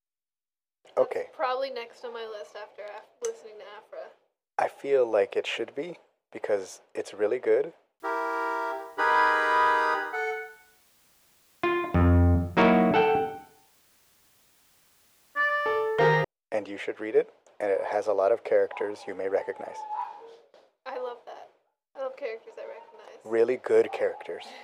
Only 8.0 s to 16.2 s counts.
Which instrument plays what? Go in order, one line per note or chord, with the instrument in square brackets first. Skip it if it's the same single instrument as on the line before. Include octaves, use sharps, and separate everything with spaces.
[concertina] E4 G4 A#4
D#4 G4 G#4 A#4 B4 B5
A4 F#5
[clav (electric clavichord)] F4
F2
F#3 A#3 D#4 E4 F#4 A#4
A4 F#5 G5
[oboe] D5
[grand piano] A4
[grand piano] D#3 G4 G#4 [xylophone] A#4 C5 F5 [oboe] A#5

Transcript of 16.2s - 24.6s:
and you should read it and it has a lot of characters you may recognize. I love that. I love characters I recognize. Really good characters.